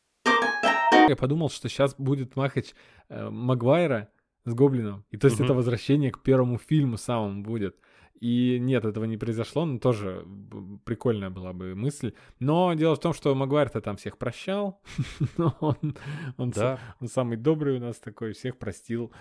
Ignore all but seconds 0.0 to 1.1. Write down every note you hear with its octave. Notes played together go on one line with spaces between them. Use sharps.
A#4 C5 D6
G#5
E5 G5 G#5 A#5
D#4 F#4 A#4 C5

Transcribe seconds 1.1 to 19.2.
я подумал, что сейчас будет махач э, Магуайра с гоблином. И то есть угу. это возвращение к первому фильму самому будет. И нет, этого не произошло, но тоже прикольная была бы мысль. Но дело в том, что Магуайр-то там всех прощал. он, он, да. он самый добрый у нас такой, всех простил.